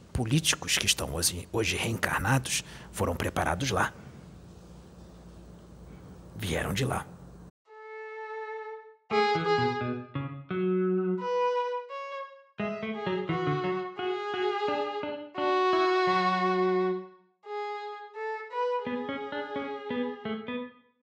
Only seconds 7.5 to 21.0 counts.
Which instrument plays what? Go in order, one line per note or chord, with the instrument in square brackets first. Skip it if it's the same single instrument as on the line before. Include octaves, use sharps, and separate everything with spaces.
[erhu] A4
[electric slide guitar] A3 [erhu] G#4
[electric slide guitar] E3
[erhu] G#4
[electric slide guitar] B2
B2
C#3
F#3
[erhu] B4
C#5
[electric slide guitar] G#3 [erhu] E5
[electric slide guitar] A3
[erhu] G#4
[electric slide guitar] F#3
[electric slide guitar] E3 [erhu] F#4
[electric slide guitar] D3
F#3
[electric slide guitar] F#4 [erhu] G#4
[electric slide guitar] F#4
D4
D4
[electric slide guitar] D4 [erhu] F#4
[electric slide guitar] E4
F#3
[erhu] G#4
A4
B4
[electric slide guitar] B3 [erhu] G#4
[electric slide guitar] C#4
D4
C#4
B3
A3
B3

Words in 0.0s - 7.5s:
políticos que estão hoje, hoje reencarnados foram preparados lá. Vieram de lá